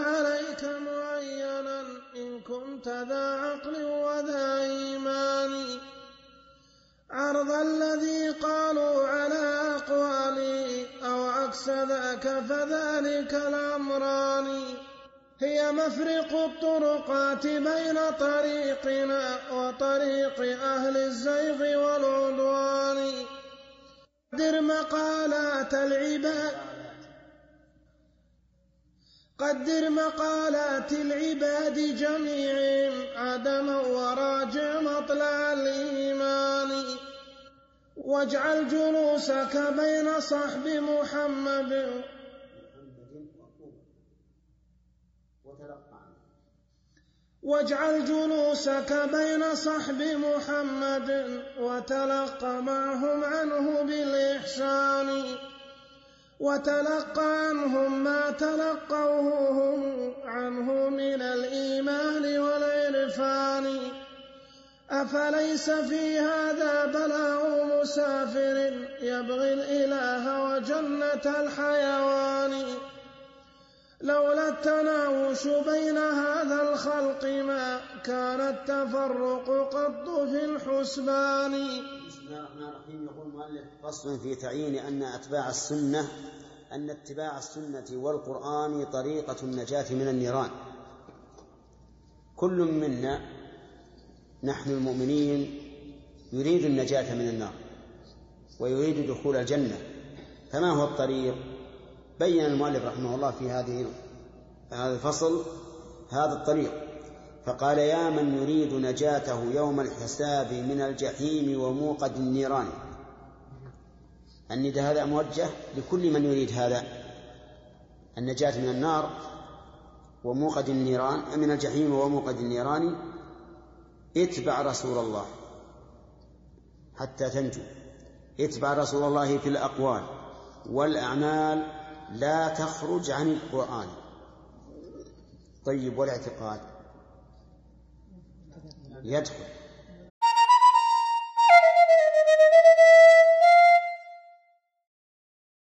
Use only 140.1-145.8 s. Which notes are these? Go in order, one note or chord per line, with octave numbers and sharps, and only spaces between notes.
A#5
A#5
B5
B5
A#5
A#5
F5
E5
F5
E5
D#5
D#5
D#5
D#5
E5
E5
E5
F5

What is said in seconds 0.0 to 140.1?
عليك معينا؟ إن كنت ذا عقل وذا إيمان. عرض الذي قالوا على أقوالي أو عكس ذاك فذلك الأمران. هي مفرق الطرقات بين طريقنا وطريق أهل الزيغ والعدوان. قدر مقالات العباد قدر مقالات العباد جميعهم عدما واجعل جلوسك بين صحب محمد. واجعل جلوسك بين صحب محمد وتلقى معهم عنه بالإحسان. وتلقى عنهم ما تلقوه هم عنه من الإيمان والعرفان. أفليس في هذا بلاء مسافر يبغي الإله وجنة الحيوان؟ لولا التناوش بين هذا الخلق ما كان التفرق قط في الحسبان. بسم الله الرحمن الرحيم. يقول المؤلف فصل في تعيين أن أتباع السنة أن اتباع السنة والقرآن طريقة النجاة من النيران. كل منا نحن المؤمنين يريد النجاة من النار ويريد دخول الجنة. فما هو الطريق؟ بين المؤلف رحمه الله في هذه هذا الفصل هذا الطريق. فقال يا من يريد نجاته يوم الحساب من الجحيم وموقد النيران. النداء هذا موجه لكل من يريد هذا. النجاة من النار وموقد النيران من الجحيم وموقد النيران. اتبع رسول الله حتى تنجو. اتبع رسول الله في الأقوال والأعمال لا تخرج عن القرآن. طيب والاعتقاد؟ يدخل